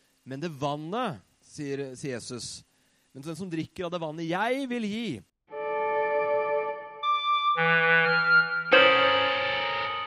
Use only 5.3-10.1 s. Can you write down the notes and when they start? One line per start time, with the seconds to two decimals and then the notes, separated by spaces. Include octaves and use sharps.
5.53 A4 D5
7.03 D6
7.57 E3
8.05 F6
8.72 C#4 A4 A#4 C5 C#5 D#6 F#7